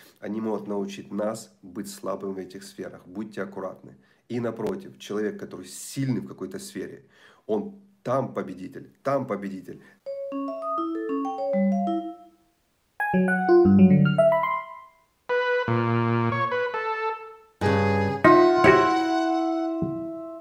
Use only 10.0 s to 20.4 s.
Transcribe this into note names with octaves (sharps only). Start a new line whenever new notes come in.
C#5
C#4
E5
D#6
E4
A4
C#4
G5
C#5
G3
F5
E4
G#5
F#3
F#5
F4
G2
F#3
D3
F6
E5
B5
C6
B4
A#2
C#5
B4
A4
G2 C#3 G#4
D#4 F4 E5 F#5
E4 F#4 G4 C#5 E5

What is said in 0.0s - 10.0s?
они могут научить нас быть слабым в этих сферах. Будьте аккуратны. И напротив, человек, который сильный в какой-то сфере, он там победитель, там победитель,